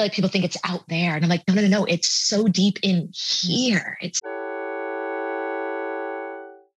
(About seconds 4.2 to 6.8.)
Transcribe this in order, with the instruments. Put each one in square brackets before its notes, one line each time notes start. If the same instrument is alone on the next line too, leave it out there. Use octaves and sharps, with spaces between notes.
[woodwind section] E4 G4 A4 C#5 F#5 G5